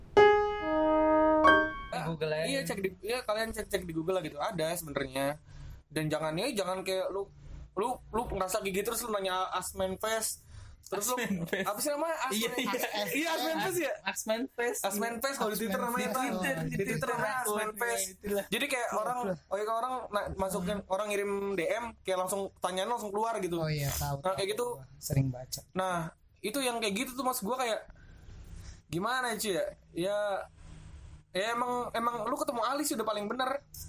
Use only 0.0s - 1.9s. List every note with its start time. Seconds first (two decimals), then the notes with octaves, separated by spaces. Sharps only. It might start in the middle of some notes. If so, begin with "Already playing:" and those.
0.17 G#4
0.62 D#4
1.44 C#6 G6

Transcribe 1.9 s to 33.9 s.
di Google aja Iya, cek di ya kalian cek-cek di Google lah gitu. Ada sebenarnya. Dan jangan ya jangan kayak lu lu lu ngerasa gigi terus lu nanya Asmen Fest. Terus lu apa sih namanya? Asmen, Iya, iya. Iya, Asmen Fest ya. Asmen Fest Asmen Fest kalau di Twitter namanya itu. Twitter, Di Twitter namanya Asmen Fest. Jadi kayak orang oh ya orang masukin orang ngirim DM kayak langsung tanyaan langsung keluar gitu. oh iya tahu Nah, kayak gitu sering baca Nah, itu yang kayak gitu tuh mas gue kayak gimana cuy ya? Ya, ya emang emang lu ketemu Ali sih udah paling bener.